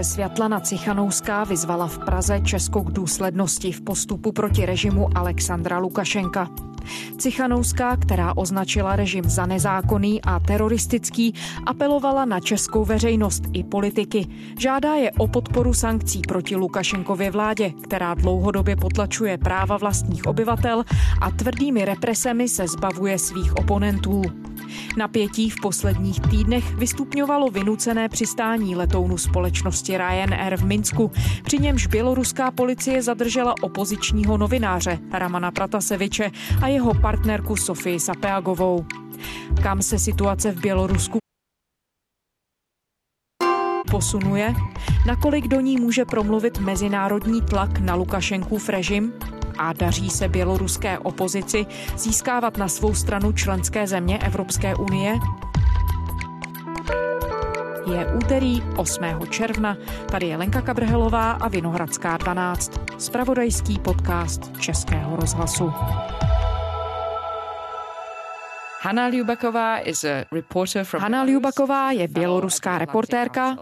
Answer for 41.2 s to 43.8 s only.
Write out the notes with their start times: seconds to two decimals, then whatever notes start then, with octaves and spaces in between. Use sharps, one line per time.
43.41 F4 G4 G5 C6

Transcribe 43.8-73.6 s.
posunuje? Nakolik do ní může promluvit mezinárodní tlak na Lukašenkův režim? A daří se běloruské opozici získávat na svou stranu členské země Evropské unie? Je úterý 8. června. Tady je Lenka Kabrhelová a Vinohradská 12. Spravodajský podcast Českého rozhlasu. Hanna Liubaková is a reporter from Hanna Liubaková je běloruská reportérka,